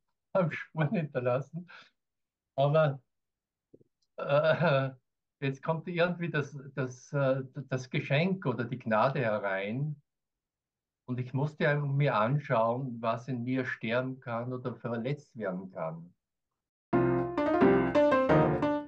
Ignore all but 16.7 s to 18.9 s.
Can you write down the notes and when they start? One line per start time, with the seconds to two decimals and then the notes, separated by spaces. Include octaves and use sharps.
16.93 C2 C3 F3 F4
17.38 D4
17.46 D#4
17.54 F4
17.61 C2 C3 F3 G3 G4
17.95 D4 D5
18.11 C4 C5
18.29 F1 D#2 D3 D#3 F3 D#4
18.62 D4